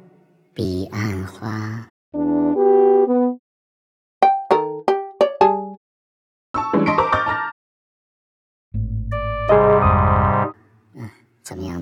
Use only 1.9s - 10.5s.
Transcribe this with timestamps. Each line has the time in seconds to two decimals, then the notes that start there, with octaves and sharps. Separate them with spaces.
2.14 E2 D4
2.55 B3 F#4 G4
3.06 B3
4.22 G5
4.51 D#3 A4 A#4
4.88 G4
5.21 C#5 D5
5.41 G3 G#4 A5
6.54 A5 C#6 E6
6.73 E3 G3 G#3 C#4 D4
6.86 D#5 A5 C6 C#6 B6 D7
6.98 A#4 C5 A5 A#5 D6
7.12 D#5 C#6 D6 F6 G6 A6
7.26 A5 A#5 F6 A6 A#6
8.74 G#1 A2
9.12 D5
9.49 G#2 C3 G3 G#4 D#5
9.82 G#1 F2 G#3 D#6